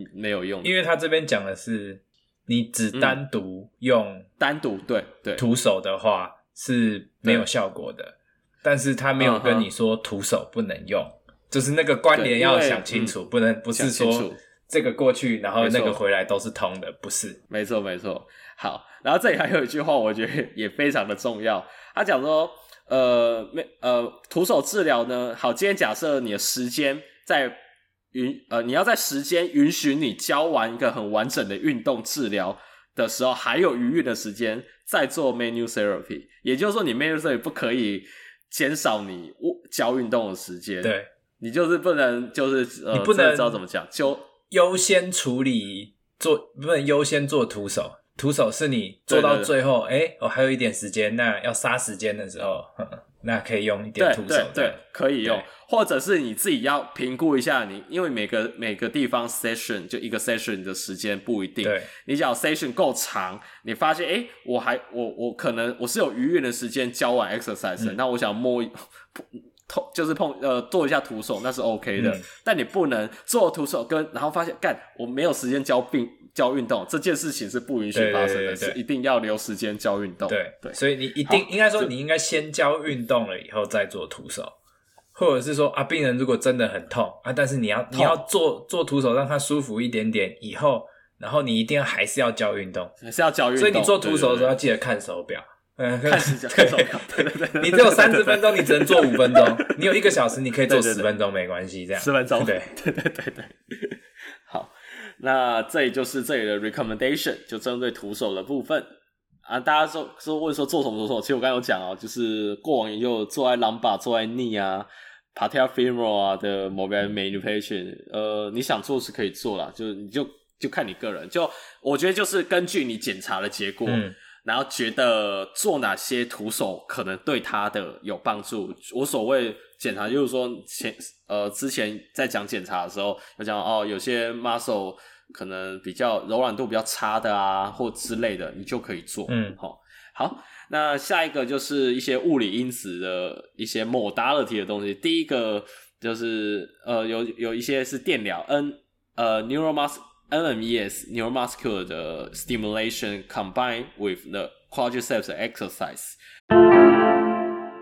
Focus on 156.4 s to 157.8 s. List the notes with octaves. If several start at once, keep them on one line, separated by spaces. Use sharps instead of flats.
A3 F4
C#4 E4 G4
A3 F4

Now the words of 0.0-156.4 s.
没有用的。因为他这边讲的是，你只单独用、嗯、单独对对徒手的话是没有效果的，但是他没有跟你说徒手不能用，嗯、就是那个关联要想清楚，不能不是说这个过去然后那个回来都是通的，不是。没错没错。好，然后这里还有一句话，我觉得也非常的重要。他讲说，呃，没呃，徒手治疗呢，好，今天假设你的时间。在允呃，你要在时间允许你教完一个很完整的运动治疗 的时候，还有余裕的时间再做 manual therapy，也就是说，你 manual therapy 不可以 减少你教运动的时间。对，你就是不能，就是呃，你不能知道怎么讲，就优先处理做，不能优先做徒手。徒手是你做到最后，哎，我、哦、还有一点时间，那要杀时间的时候。呵呵那可以用一点徒手，对，可以用，或者是你自己要评估一下你，因为每个每个地方 session 就一个 session 的时间不一定，对，你只要 session 够长，你发现诶，我还我我可能我是有余裕的时间教完 exercise，、嗯、那我想摸 碰就是碰呃做一下徒手那是 OK 的，嗯、但你不能做徒手跟然后发现干我没有时间教并教运动这件事情是不允许发生的，对一定要留时间教运动。对对，所以你一定应该说你应该先教运动了以后再做徒手，或者是说啊病人如果真的很痛啊，但是你要你要做做徒手让他舒服一点点以后，然后你一定要还是要教运动，还是要教运动，所以你做徒手的时候要记得看手表。嗯， 看时间，看手表。对对对，你只有三十分钟，你只能做五分钟。你有一个小时，你可以做十分钟，没关系。这样十分钟，对对对对对。好，那这里就是这里的 recommendation，就针对徒手的部分 啊。大家说说问说做什么徒手？其实我刚刚有讲哦，就是过往也有做在 lumbar，做在 knee 啊，patellar femoral 啊的 mobility manipulation。呃，你想做是可以做啦，就你就就看你个人。就我觉得就是根据你检查的结果。嗯然后觉得做哪些徒手可能对他的有帮助。我所谓检查，就是说前 呃之前在讲检查的时候，有讲哦，有些 muscle 可能比较柔软度比较差的啊，或之类的，你就可以做。嗯，好，好。那下一个就是一些物理因子的一些 modality 的东西。第一个 就是呃有有一些是电疗，N 呃 neuromuscular NMES neuromuscular 的 stimulation combined with the quadriceps exercise，